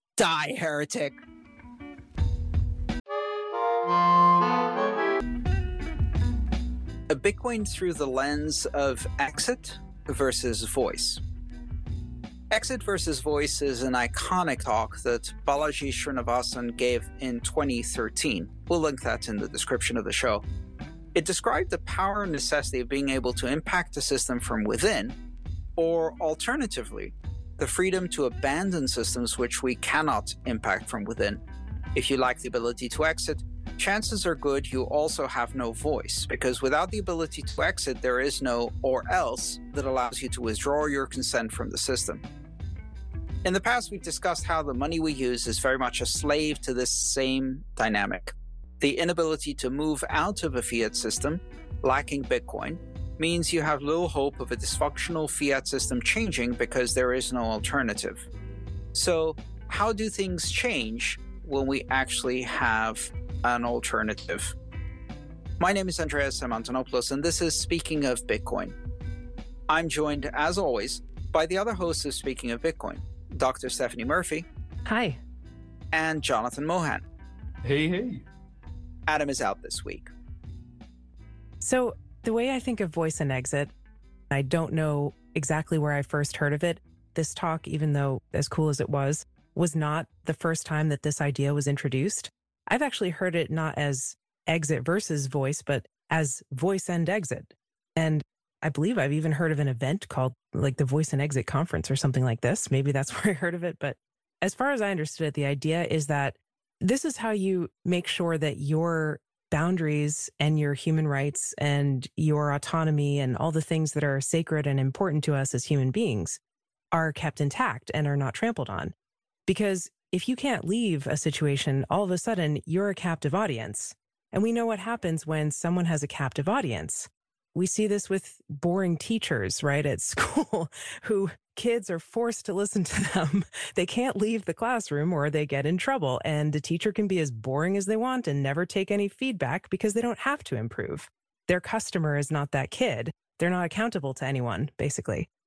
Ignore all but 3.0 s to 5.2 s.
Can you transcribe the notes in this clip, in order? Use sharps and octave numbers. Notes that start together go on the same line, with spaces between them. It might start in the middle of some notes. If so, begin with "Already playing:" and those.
G#4 D5
F4 A#4
F3 C6
B3 F4 A4
G#3 C#5 G5
E4 G4 G#5